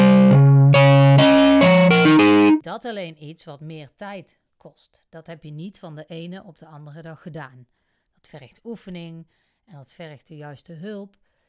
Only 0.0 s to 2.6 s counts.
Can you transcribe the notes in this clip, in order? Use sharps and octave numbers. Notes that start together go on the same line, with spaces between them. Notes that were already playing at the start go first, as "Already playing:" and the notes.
Already playing: G3 C5
C#3
C#3 C#5
C#4 D#5
F3 C#5
A#4
D#4
G#4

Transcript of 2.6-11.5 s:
dat alleen iets wat meer tijd kost. Dat heb je niet van de ene op de andere dag gedaan. Dat vergt oefening en dat vergt de juiste hulp.